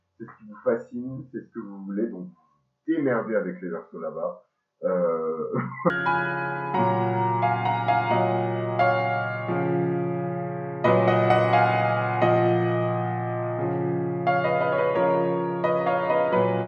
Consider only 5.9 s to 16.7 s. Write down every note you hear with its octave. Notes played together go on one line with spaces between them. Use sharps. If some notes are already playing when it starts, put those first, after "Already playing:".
Already playing: C#3 F3 F6 F#6 G#6 A#6
G#5 B5
A#2 F#3 F#5 A#5
F5 G#5
F#5 A#5
F5 G#5
A#2 F#3 D#5 F#5
C#5 F5
C#3 F3
A#2 F#3 B4 D#5
D#5 F#5
D#5 F#5
F5 G#5
A#2 F3 D#5 F#5
C#3 F3
C#5 F5
B4 D#5
B4 D#5
C#5
B4
C#3 F3 A#4 C#5
B4 D#5
C#5 F5
B4 D#5
A#2 F#3 B4